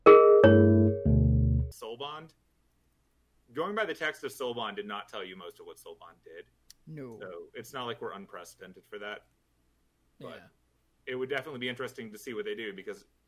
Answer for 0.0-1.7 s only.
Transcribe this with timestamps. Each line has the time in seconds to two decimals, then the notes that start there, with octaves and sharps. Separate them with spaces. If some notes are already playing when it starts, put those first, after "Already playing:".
0.06 G#4 A#4 D#5
0.44 G2 A3 E4 C#5
1.06 D2 B2